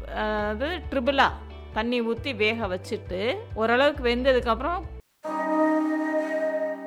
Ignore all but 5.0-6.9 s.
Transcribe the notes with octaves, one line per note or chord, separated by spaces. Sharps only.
G3 C#4 D#4 D#5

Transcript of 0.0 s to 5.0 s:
அதாவது ட்ரிபிளாக தண்ணி ஊற்றி வேக வச்சுட்டு ஓரளவுக்கு வெந்ததுக்கப்புறம்